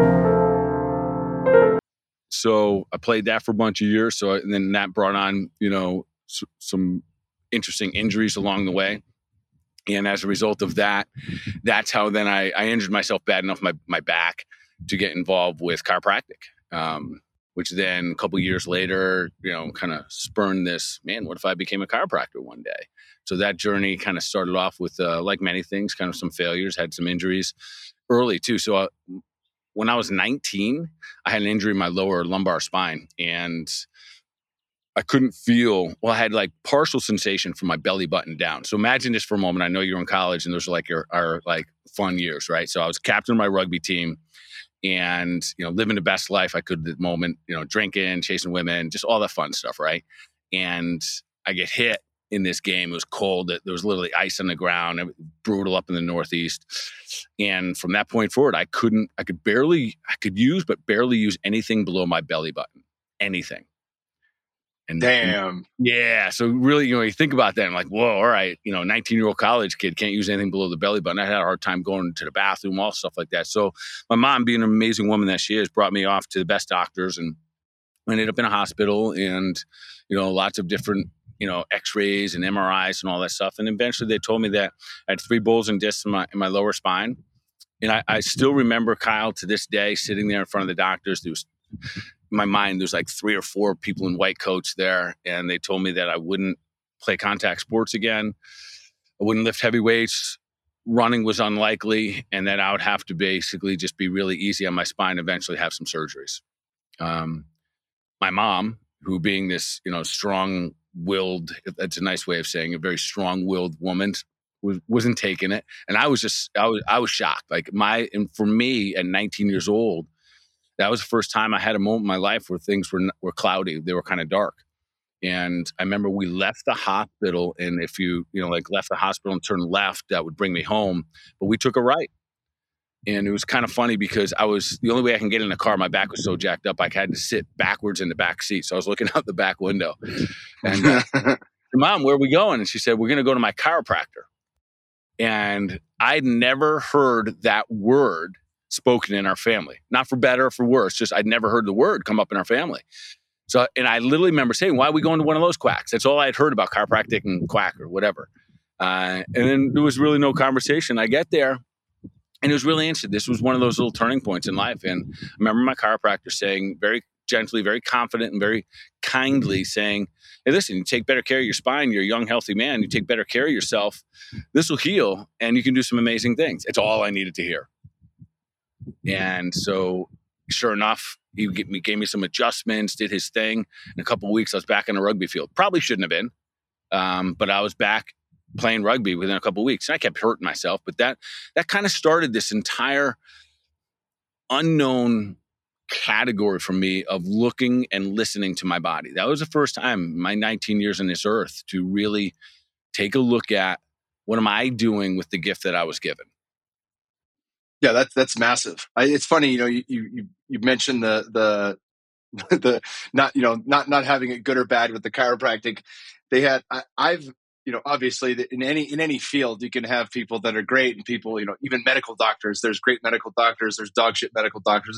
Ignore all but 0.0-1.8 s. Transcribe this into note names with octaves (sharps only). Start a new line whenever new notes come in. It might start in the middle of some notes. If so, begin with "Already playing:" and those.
Already playing: D2 C3 F3 A#4
A4
C5
A#4
A4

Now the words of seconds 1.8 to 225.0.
So I played that for a bunch of years. So and then that brought on, you know, s- some interesting injuries along the way. And as a result of that, that's how then I, I injured myself bad enough my, my back to get involved with chiropractic. Um, which then a couple years later, you know, kind of spurned this, man, what if I became a chiropractor one day? So that journey kind of started off with, uh, like many things, kind of some failures, had some injuries early too. So uh, when I was 19, I had an injury in my lower lumbar spine and I couldn't feel, well, I had like partial sensation from my belly button down. So imagine this for a moment. I know you're in college and those are like your, are like fun years, right? So I was captain of my rugby team and, you know, living the best life I could at the moment, you know, drinking, chasing women, just all that fun stuff, right? And I get hit in this game. It was cold. There was literally ice on the ground. brutal up in the Northeast. And from that point forward, I couldn't, I could barely, I could use, but barely use anything below my belly button. Anything. And damn. Yeah. So really, you know, you think about that, I'm like, whoa, all right, you know, 19 year old college kid can't use anything below the belly button. I had a hard time going to the bathroom, all stuff like that. So my mom, being an amazing woman that she is, brought me off to the best doctors and I ended up in a hospital and, you know, lots of different you know, X-rays and MRIs and all that stuff. And eventually, they told me that I had three bulging discs in my in my lower spine. And I, I still remember Kyle to this day sitting there in front of the doctors. There was my mind, there's like three or four people in white coats there, and they told me that I wouldn't play contact sports again. I wouldn't lift heavy weights. Running was unlikely, and that I would have to basically just be really easy on my spine. Eventually, have some surgeries. Um, my mom, who being this you know strong willed that's a nice way of saying a very strong willed woman was, wasn't taking it and i was just i was i was shocked like my and for me at 19 years old that was the first time i had a moment in my life where things were were cloudy they were kind of dark and i remember we left the hospital and if you you know like left the hospital and turned left that would bring me home but we took a right and it was kind of funny because I was the only way I can get in the car. My back was so jacked up, I had to sit backwards in the back seat. So I was looking out the back window, and uh, mom, where are we going? And she said, "We're going to go to my chiropractor." And I'd never heard that word spoken in our family, not for better or for worse. Just I'd never heard the word come up in our family. So, and I literally remember saying, "Why are we going to one of those quacks?" That's all I had heard about chiropractic and quack or whatever. Uh, and then there was really no conversation. I get there and it was really interesting. This was one of those little turning points in life. And I remember my chiropractor saying very gently, very confident, and very kindly saying, Hey, listen, you take better care of your spine. You're a young, healthy man. You take better care of yourself. This will heal and you can do some amazing things. It's all I needed to hear. And so, sure enough, he gave me some adjustments, did his thing. In a couple weeks, I was back on a rugby field. Probably shouldn't have been, um, but I was back playing rugby within a couple weeks. And I kept hurting myself, but that that kind of started this entire unknown category for me of looking and listening to my body. That was the first time my 19 years on this earth to really take a look at what am I doing with the gift that I was given. Yeah, that's that's massive. I, it's funny, you know, you you you mentioned the the the not you know not not having it good or bad with the chiropractic. They had I, I've you know, obviously in any in any field you can have people that are great and people, you know, even medical doctors. There's great medical doctors. There's dog shit medical doctors.